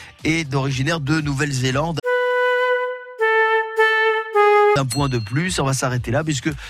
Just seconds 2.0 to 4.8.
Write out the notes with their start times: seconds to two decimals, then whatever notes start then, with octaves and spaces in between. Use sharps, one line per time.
2.04 B4
3.19 A4
3.77 A4
4.34 G#4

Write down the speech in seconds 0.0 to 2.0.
est d'originaire de Nouvelle-Zélande.